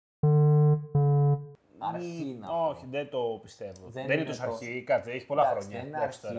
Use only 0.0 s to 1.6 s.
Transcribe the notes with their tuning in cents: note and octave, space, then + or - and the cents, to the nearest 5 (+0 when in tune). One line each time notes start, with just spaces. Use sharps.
D3 +30
D3 -40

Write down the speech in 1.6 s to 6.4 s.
Αρχή μ, να πω. Όχι, δεν το πιστεύω. Δεν, Δεν είναι είναι τόσο το- αρχή, κάτσε, έχεις πολλά Εντάξει, χρόνια. δεν είναι εντάξει, τώρα.